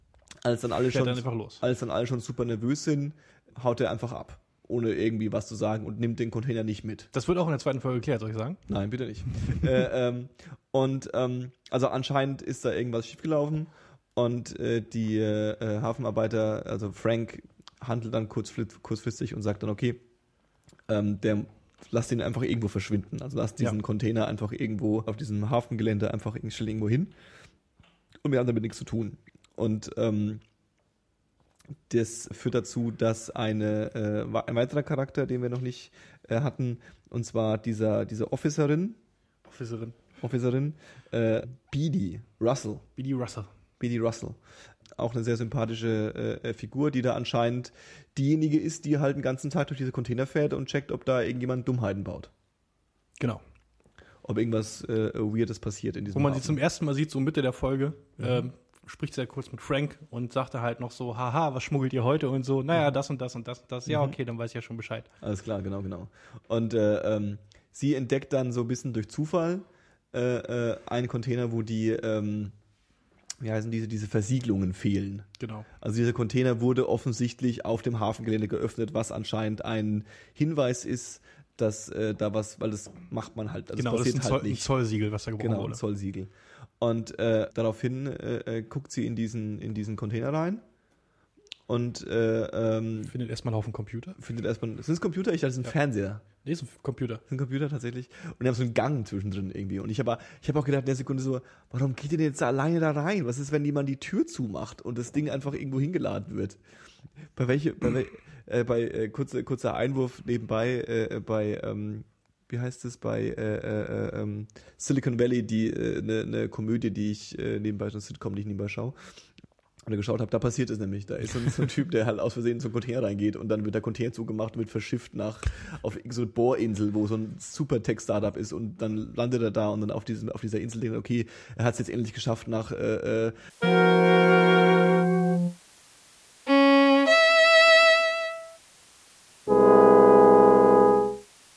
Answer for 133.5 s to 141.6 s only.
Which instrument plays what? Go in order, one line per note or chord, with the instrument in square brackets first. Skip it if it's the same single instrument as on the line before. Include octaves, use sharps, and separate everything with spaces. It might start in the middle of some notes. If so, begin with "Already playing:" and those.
[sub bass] F3 [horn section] B3 E4 A#4 [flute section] F#4 C5 F#5
[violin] C#4
E5
[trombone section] C2 G#3 G#4 B4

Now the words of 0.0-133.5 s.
als dann alle Fährt schon dann als dann alle schon super nervös sind, haut er einfach ab, ohne irgendwie was zu sagen und nimmt den Container nicht mit. Das wird auch in der zweiten Folge geklärt, soll ich sagen? Nein, bitte nicht. äh, ähm, und ähm, also anscheinend ist da irgendwas schiefgelaufen und äh, die äh, Hafenarbeiter, also Frank, handelt dann kurzfli- kurzfristig und sagt dann, okay, ähm, der lasst ihn einfach irgendwo verschwinden. Also lasst diesen Ja. Container einfach irgendwo auf diesem Hafengelände einfach irgendwo hin. Und wir haben damit nichts zu tun. Und ähm, das führt dazu, dass eine, äh, ein weiterer Charakter, den wir noch nicht äh, hatten, und zwar dieser, diese Officerin, Officerin. Officerin, äh, Beady Russell, B.D. Russell. Beady Russell. Auch eine sehr sympathische äh, äh, Figur, die da anscheinend diejenige ist, die halt den ganzen Tag durch diese Container fährt und checkt, ob da irgendjemand Dummheiten baut. Genau. Ob irgendwas äh, Weirdes passiert in diesem Wo man sie Hafen. zum ersten Mal sieht, so Mitte der Folge, ähm, spricht sie ja kurz mit Frank und sagt halt noch so, haha, was schmuggelt ihr heute und so, naja, das und das und das und das. Ja, okay, dann weiß ich ja schon Bescheid. Alles klar, genau, genau. Und äh, ähm, sie entdeckt dann so ein bisschen durch Zufall äh, äh, einen Container, wo die, ähm, wie heißen diese, diese Versiegelungen fehlen. Genau. Also dieser Container wurde offensichtlich auf dem Hafengelände geöffnet, was anscheinend ein Hinweis ist, dass äh, da was, weil das macht man halt, also genau, das das ist ein, Zoll, halt ein nicht. Zollsiegel, was da gebrochen Genau, ein wurde. Zollsiegel. Und äh, daraufhin äh, äh, guckt sie in diesen, in diesen Container rein und äh, ähm, Findet erstmal einen Haufen Computer. findet erstmal, sind es Computer? Ich dachte, es ist ein Fernseher. Nee, ist ein Computer. Ein Computer tatsächlich. Und die haben so einen Gang zwischendrin irgendwie. Und ich habe ich hab auch gedacht in der Sekunde so, warum geht ihr denn jetzt alleine da rein? Was ist, wenn jemand die Tür zumacht und das Ding einfach irgendwo hingeladen wird? Bei welche, bei, äh, bei äh, kurzer, kurzer Einwurf nebenbei, äh, bei, ähm, wie heißt es, bei äh, äh, äh, ähm, Silicon Valley, die eine äh, ne- ne Komödie, die ich äh, nebenbei, eine Sitcom, die ich nebenbei schaue, oder geschaut habe, da passiert es nämlich. Da ist so ein, so ein Typ, der halt aus Versehen in so einen Container reingeht und dann wird der Container zugemacht, wird verschifft nach auf so eine Bohrinsel, wo so ein super Tech-Startup ist und dann landet er da und dann auf diesem auf dieser Insel denkt, okay, er hat es jetzt endlich geschafft nach äh, äh,